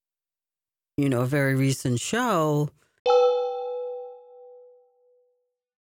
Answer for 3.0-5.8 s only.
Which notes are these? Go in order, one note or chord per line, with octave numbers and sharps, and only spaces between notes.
B4 G5 G#5 E6